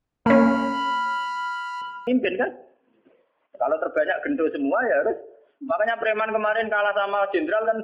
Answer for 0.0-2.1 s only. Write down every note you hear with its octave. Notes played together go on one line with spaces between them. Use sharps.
A#3 C#4 B5 F6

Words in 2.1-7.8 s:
mimpin kan. Kalau terbanyak gendut semua ya harus. Makanya preman kemarin kalah sama jenderal kan